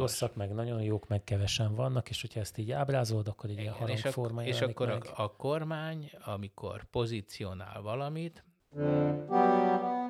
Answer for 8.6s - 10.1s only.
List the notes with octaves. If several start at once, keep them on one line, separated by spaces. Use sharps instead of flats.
F2 D3
F#3 G3 B3 G4
B3